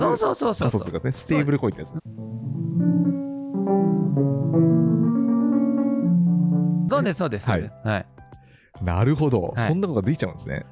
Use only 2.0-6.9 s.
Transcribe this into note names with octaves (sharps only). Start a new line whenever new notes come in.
A2
A2
A#2
C#3
E3
F3
D4
C#4
C#4
G3
G3
E3
D3
C#3
C#3
A#2
E3
E3
A#3
A3
A#3
C#4
A#3
D4
C#4
C#4
F3
D3
D3
D3
D3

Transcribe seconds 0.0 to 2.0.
仮想通貨ですね。ステーブルコインってやつですね。